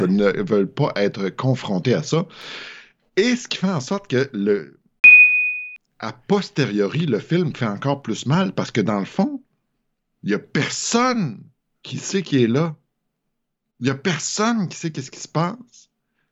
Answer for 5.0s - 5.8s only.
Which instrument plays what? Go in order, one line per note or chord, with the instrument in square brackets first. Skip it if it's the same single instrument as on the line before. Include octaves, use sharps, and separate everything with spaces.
[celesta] D#7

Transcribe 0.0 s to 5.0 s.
veulent, ne veulent pas être confrontés à ça. Et ce qui fait en sorte que le